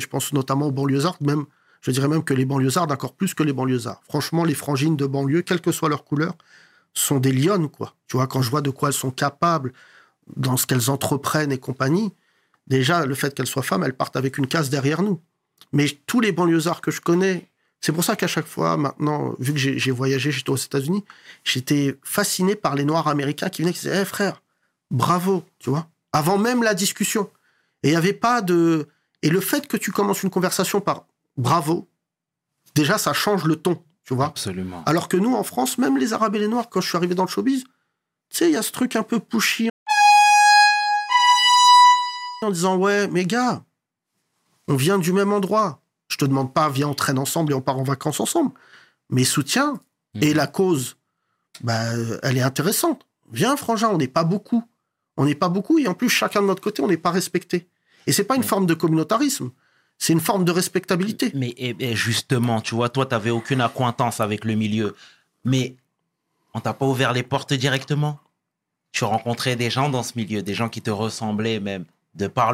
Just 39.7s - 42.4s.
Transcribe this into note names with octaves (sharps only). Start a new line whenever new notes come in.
G#5
B5